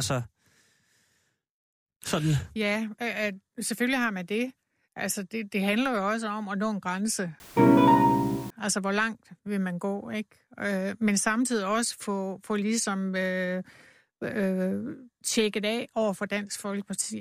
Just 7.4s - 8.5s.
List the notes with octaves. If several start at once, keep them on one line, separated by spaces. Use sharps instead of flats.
C#2 B2 G3 C#4 E4 A#4
B4
A#5